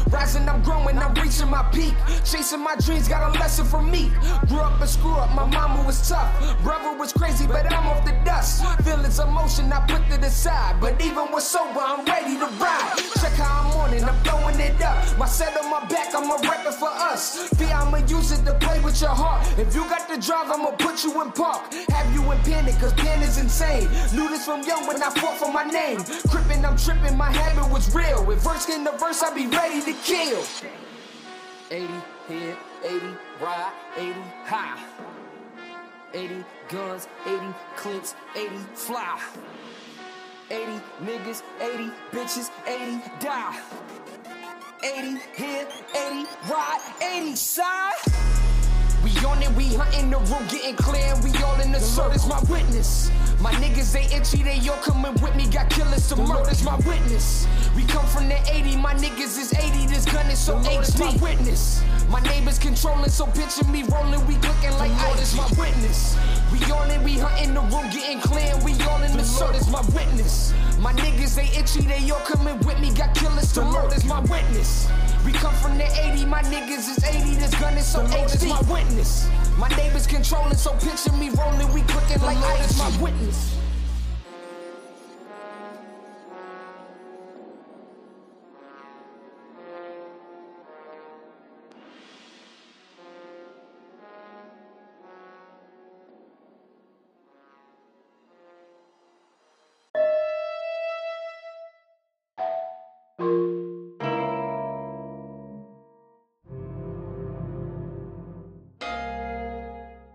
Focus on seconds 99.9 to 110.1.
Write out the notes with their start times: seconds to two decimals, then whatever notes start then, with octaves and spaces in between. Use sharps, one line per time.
99.95 D#5 E5
102.38 E5 F#5 A5
103.19 F3 F4 A#4 C6 C#6
104.00 C#2 A#3 E4
106.46 G#1 G2 C3 E3 F3
108.81 C2 A#3 G#4 D#5 F5